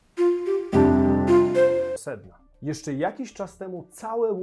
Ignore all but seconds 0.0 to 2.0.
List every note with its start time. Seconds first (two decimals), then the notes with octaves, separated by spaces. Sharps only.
0.18 F4
0.46 G4
0.73 F2 C3 G3 D4 G4
1.28 F4
1.55 C5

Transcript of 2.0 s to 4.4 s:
sedna. Jeszcze jakiś czas temu całe